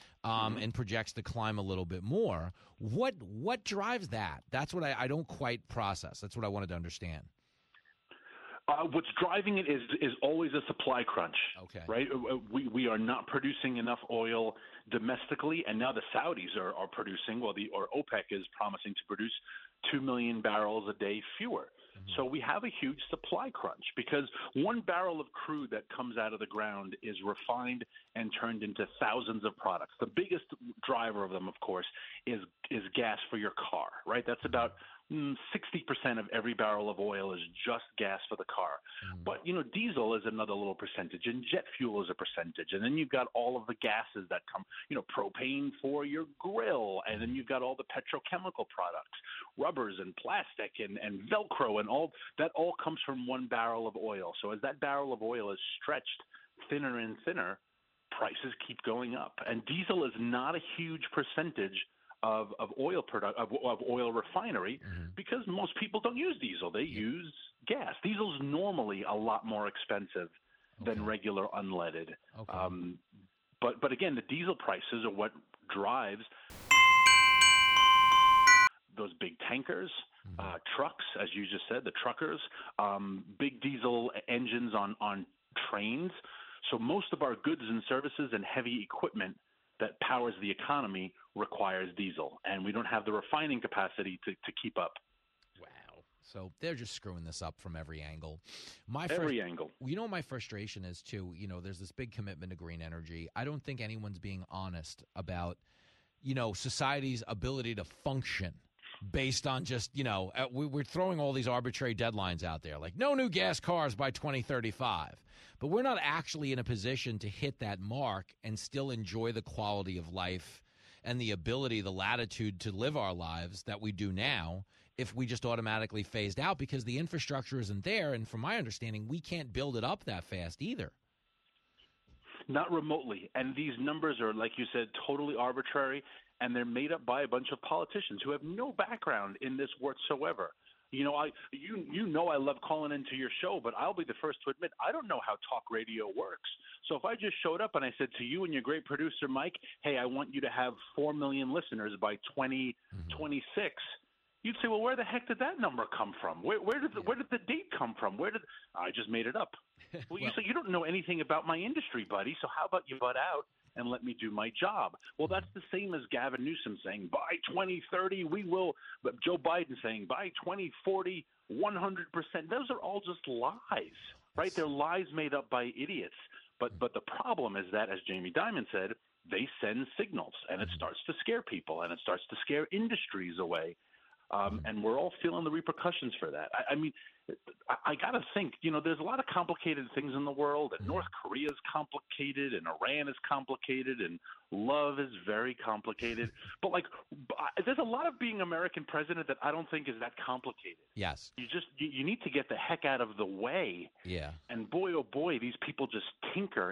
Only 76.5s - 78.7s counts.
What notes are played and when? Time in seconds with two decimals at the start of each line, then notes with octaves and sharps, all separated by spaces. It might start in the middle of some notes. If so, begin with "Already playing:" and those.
76.71 C6 C7 E7
77.06 G6 D7 F#7
77.41 G6 D7 F#7
77.77 C6
78.12 C6
78.47 F#6 B6 D7